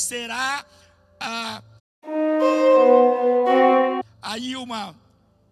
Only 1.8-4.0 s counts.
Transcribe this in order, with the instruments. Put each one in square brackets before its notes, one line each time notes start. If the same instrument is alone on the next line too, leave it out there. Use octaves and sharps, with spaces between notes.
[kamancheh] D#4
[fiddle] C5
[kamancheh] B3
B3
[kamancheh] C4 [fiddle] F#4